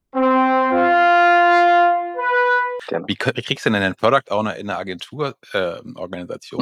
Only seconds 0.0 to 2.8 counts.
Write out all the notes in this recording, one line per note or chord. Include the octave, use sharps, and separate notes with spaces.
C4
F4
B4